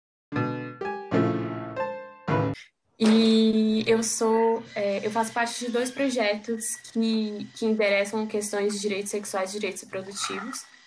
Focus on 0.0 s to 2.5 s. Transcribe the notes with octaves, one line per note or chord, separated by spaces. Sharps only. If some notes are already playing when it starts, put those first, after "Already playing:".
B2 D3
G4 G#5
A#1 A2 C#3 F3 A3
C5 A5
A1 D#2 C#3 E3 E4 B4